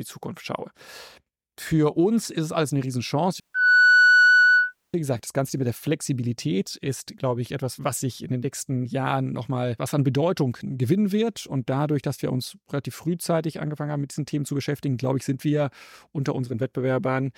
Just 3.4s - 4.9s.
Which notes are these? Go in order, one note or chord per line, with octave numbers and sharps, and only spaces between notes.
F#6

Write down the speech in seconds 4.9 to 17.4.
Wie gesagt, das Ganze mit der Flexibilität ist, glaube ich, etwas, was sich in den nächsten Jahren nochmal was an Bedeutung gewinnen wird. Und dadurch, dass wir uns relativ frühzeitig angefangen haben, mit diesen Themen zu beschäftigen, glaube ich, sind wir unter unseren Wettbewerbern